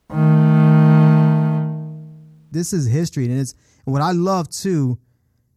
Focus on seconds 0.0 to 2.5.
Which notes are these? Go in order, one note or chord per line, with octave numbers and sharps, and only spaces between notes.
D#3 A3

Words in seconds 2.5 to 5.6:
This is history, and it's and what I love too.